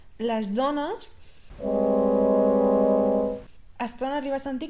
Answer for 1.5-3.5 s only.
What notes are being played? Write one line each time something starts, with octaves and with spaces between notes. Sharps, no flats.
G3 G#3 C4 B4 C#5 D#5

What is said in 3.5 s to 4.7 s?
es poden arribar a sentir